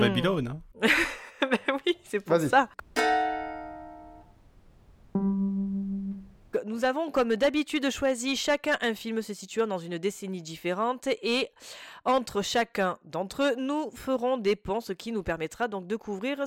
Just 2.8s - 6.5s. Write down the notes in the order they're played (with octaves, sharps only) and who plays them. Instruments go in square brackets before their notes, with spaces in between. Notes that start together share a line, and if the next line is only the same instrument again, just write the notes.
[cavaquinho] D#4 A4 F5 F#5
[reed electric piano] G3